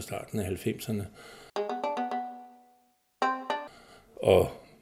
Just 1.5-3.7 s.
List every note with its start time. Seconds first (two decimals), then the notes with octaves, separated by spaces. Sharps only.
1.56 G#3
1.69 B3
1.84 D4
1.97 B3
2.11 B3
3.22 C4
3.50 D4